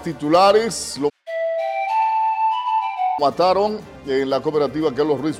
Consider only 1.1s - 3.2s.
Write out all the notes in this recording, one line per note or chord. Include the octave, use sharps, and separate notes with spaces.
E5
G5
A5
B5
A5
G5
F#5